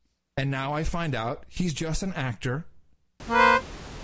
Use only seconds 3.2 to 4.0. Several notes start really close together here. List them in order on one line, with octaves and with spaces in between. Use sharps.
A#3 B4 C5